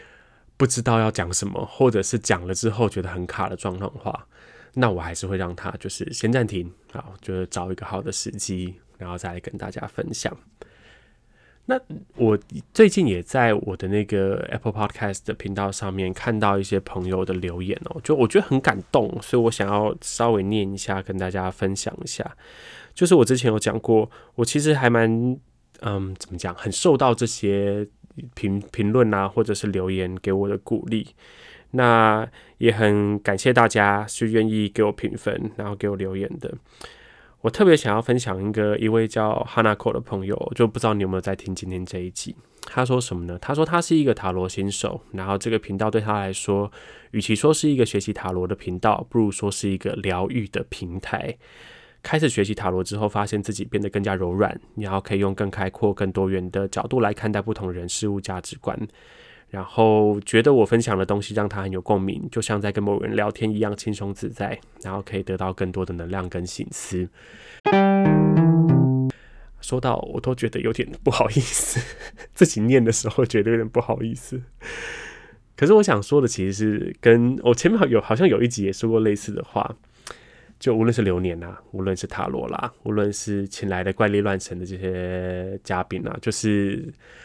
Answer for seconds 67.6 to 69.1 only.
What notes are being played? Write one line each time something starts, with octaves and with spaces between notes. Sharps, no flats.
G#4
G3 G4
D#3
E3
C3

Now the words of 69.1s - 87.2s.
说到我都觉得有点不好意思，自己念的时候觉得有点不好意思。可是我想说的其实是跟我前面有好像有一集也说过类似的话，就无论是流年啊，无论是塔罗啦，无论是请来的怪力乱神的这些嘉宾啊，就是。